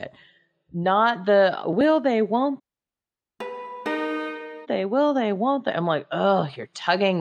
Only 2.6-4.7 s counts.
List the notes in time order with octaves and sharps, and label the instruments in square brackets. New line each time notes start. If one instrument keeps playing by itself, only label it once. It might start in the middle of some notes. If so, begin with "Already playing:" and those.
[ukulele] B4
[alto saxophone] D#4 [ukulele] A#4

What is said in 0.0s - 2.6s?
it. Not the will they, won't